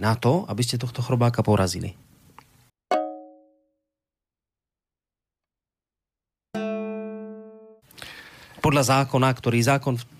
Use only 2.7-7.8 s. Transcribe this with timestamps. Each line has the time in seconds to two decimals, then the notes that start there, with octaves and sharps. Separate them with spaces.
2.91 D#4 C#5 F#5
6.55 G#3 A3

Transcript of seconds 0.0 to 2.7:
na to, aby ste tohto chrobáka porazili?